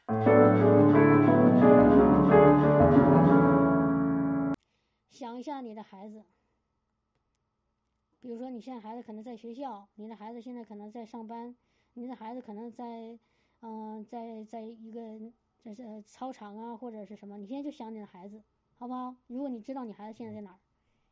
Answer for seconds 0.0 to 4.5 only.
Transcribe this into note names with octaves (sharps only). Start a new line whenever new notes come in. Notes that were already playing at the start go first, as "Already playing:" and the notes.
A2
F#3 B3 D4 A4
A2
G#3 D4 G#4
D3
A3 E4 A4
A2
F#3 B3 E4
B2
G#3 D4 G#4
C#2
C#3 F#3
D3
A3 D4 G#4
D3
A3 D4
E2
C#3 F#3
E3
A3 C#4 E4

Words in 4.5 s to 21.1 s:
想一下你的孩子，比如说你现在孩子可能在学校，你的孩子现在可能在上班，你的孩子可能在嗯在在一个这是操场啊或者是什么，你现在就想你的孩子，好不好？如果你知道你孩子现在在哪儿，